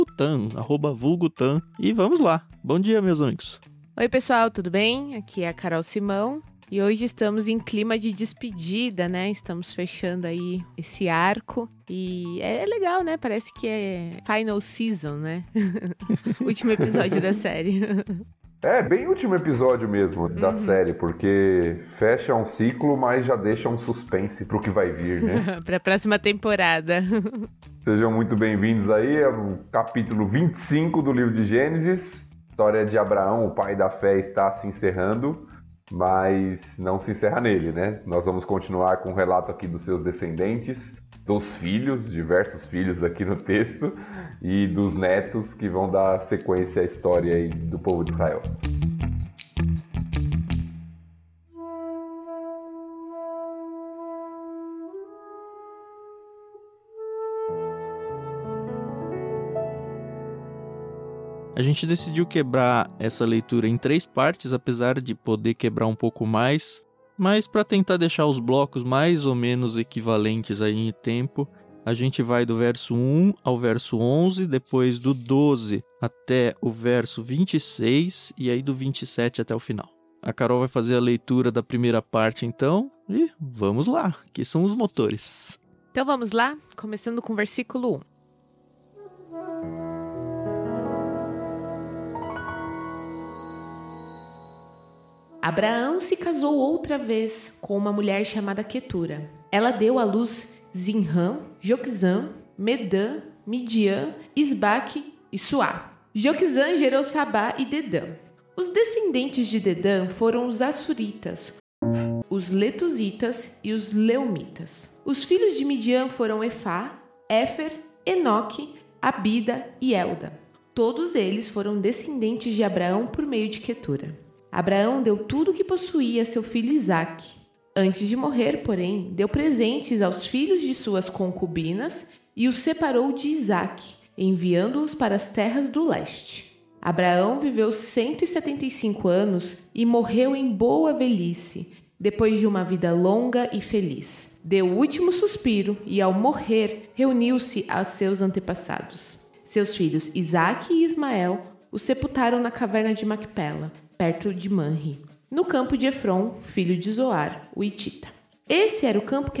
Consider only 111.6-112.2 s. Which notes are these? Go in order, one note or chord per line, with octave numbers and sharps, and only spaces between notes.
A#2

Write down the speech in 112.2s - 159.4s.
os Letusitas e os Leumitas. Os filhos de Midian foram Efá, Éfer, Enoque, Abida e Elda. Todos eles foram descendentes de Abraão por meio de Ketura. Abraão deu tudo o que possuía a seu filho Isaque. Antes de morrer, porém, deu presentes aos filhos de suas concubinas e os separou de Isaque, enviando-os para as terras do leste. Abraão viveu 175 anos e morreu em boa velhice, depois de uma vida longa e feliz. Deu o último suspiro e, ao morrer, reuniu-se a seus antepassados. Seus filhos Isaque e Ismael o sepultaram na caverna de Macpela, perto de Manri, no campo de Efron, filho de Zoar, o Itita. Esse era o campo que